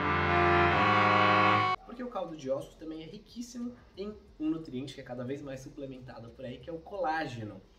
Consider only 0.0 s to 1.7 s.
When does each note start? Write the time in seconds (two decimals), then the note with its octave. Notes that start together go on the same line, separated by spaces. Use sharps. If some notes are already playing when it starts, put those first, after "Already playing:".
Already playing: F2 D3 G3
0.27 F4
0.69 G#2 D#3 G3 F#4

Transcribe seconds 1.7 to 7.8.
Porque o caldo de ossos também é riquíssimo em um nutriente que é cada vez mais suplementado por aí, que é o colágeno.